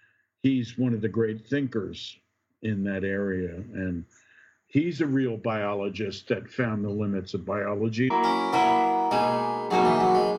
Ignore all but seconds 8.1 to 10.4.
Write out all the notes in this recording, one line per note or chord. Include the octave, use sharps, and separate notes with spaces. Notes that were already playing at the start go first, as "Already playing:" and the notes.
Already playing: F#3 A#3 E4 A#4
C#4
F#3 A#3 B3 E4 A#4
B2 G#3 A#3 D#4 G#4
B2 F#3 A#3 D#4 G#4
E3
F#3
G#3